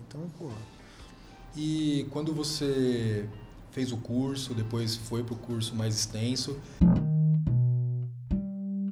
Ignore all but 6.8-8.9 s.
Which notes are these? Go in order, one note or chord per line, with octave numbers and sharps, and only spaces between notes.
E1 F3
D#3
B2
G3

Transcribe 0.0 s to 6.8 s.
Então, pô, E quando você fez o curso, depois foi pro curso mais extenso,